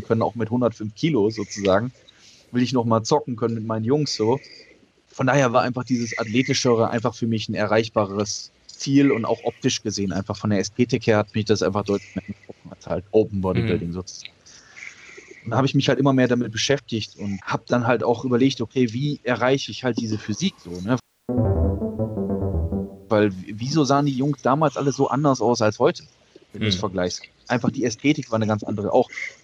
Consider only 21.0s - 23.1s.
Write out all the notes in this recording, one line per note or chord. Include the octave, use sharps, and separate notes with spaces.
B2
A2
G2
E2
G2
A2
A2
G2
G2
G2
E2
G2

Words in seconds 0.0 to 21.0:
können, auch mit 105 Kilo sozusagen. Will ich noch mal zocken können mit meinen Jungs so. Von daher war einfach dieses Athletischere einfach für mich ein erreichbares Ziel und auch optisch gesehen, einfach von der Ästhetik her hat mich das einfach deutlich mehr getroffen als halt Open Bodybuilding mhm. sozusagen. Und habe ich mich halt immer mehr damit beschäftigt und habe dann halt auch überlegt, okay, wie erreiche ich halt diese Physik so, ne?